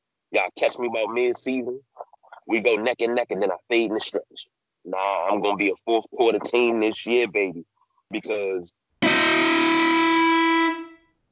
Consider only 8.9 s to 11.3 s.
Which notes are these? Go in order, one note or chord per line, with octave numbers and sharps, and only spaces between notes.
E4 D#5